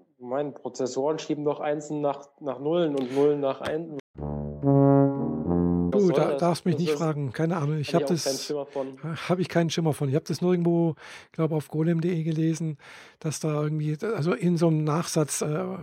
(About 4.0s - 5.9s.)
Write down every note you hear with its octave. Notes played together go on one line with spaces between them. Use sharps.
D2
C#3
D#2
F2